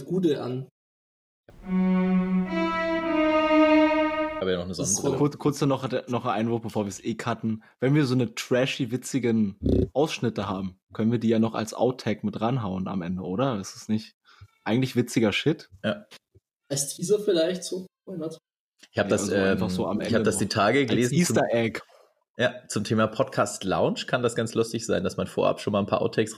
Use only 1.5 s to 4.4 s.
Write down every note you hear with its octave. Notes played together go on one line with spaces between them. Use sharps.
F#3
E4
D#4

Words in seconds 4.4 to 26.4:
habe ja noch eine Sonnenbrille. Kurz, kurz noch, noch ein Einwurf, bevor wir es eh cutten. Wenn wir so eine trashy, witzigen Ausschnitte haben, können wir die ja noch als Outtag mit ranhauen am Ende, oder? Ist es nicht eigentlich witziger Shit? Ja. Als Teaser vielleicht so. Ich habe ja, das, also ähm, einfach so am Ende ich habe das die Tage gelesen. Als Easter Egg. Ja, zum Thema Podcast Lounge kann das ganz lustig sein, dass man vorab schon mal ein paar Outtakes